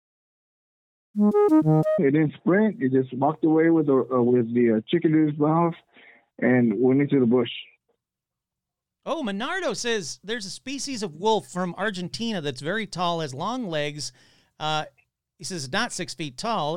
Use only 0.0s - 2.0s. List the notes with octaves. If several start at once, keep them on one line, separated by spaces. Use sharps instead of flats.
G#3
G#4
D#4
D#3
D#5